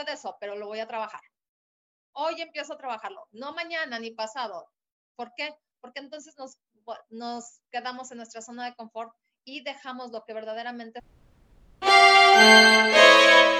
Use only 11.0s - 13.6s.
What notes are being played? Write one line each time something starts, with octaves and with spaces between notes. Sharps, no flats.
G4 F5
A3 G6 C7
E4 C5 C#5 D#5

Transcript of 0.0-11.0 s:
de eso, pero lo voy a trabajar. Hoy empiezo a trabajarlo, no mañana ni pasado. ¿Por qué? Porque entonces nos, nos quedamos en nuestra zona de confort y dejamos lo que verdaderamente